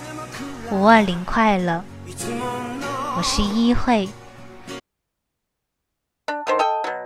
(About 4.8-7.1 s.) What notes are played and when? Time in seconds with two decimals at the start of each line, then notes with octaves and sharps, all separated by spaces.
6.28 D4
6.47 D3 D#3 C5
6.59 A4 D#5 G5
6.84 B2 F#3